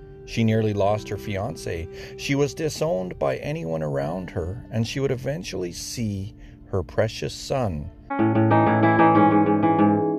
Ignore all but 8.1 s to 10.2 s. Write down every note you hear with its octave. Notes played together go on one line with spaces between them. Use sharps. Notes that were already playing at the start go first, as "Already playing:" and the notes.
Already playing: C#4
A2
A2
E3 D#4
A2 E4
E3 E4
E3 D#4
G#2 C#4
G#2
G#2
E3
G#2